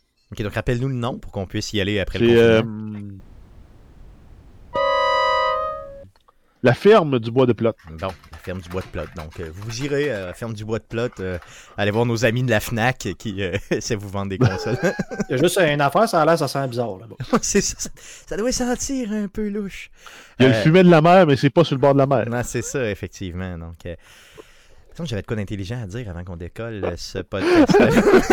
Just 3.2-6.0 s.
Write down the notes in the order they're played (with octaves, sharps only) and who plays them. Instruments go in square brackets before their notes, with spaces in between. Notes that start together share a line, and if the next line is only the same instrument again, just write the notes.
[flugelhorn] C5 [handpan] C#5 [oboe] D#5 [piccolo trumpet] B5